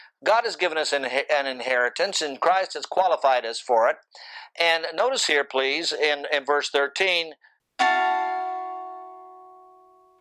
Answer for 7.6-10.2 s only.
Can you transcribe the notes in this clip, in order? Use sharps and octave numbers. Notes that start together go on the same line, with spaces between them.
E4 F#4 F5 A5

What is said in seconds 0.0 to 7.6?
God has given us an, an inheritance, and Christ has qualified us for it. And notice here, please, in, in verse 13,